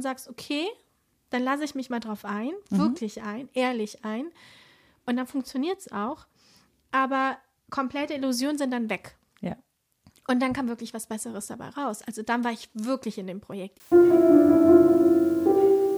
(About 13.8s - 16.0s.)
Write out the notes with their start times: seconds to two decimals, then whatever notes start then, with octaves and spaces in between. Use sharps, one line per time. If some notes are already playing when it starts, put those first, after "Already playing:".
13.92 F4
14.10 E4
14.30 D4
14.49 E4
14.68 F4
15.46 G4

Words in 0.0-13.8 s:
sagst, okay, dann lasse ich mich mal drauf ein, Mhm. wirklich ein, ehrlich ein. Und dann funktioniert es auch. Aber komplette Illusionen sind dann weg. Ja. Und dann kam wirklich was Besseres dabei raus. Also dann war ich wirklich in dem Projekt.